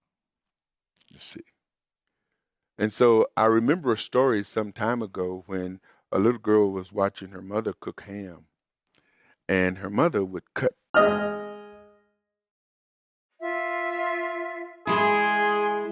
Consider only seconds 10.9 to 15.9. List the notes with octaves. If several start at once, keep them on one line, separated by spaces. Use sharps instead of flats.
G#3 D#5 F6
F4 E5
G#3 E4 G#4 C6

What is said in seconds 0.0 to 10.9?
You see. And so I remember a story some time ago when a little girl was watching her mother cook ham. And her mother would cut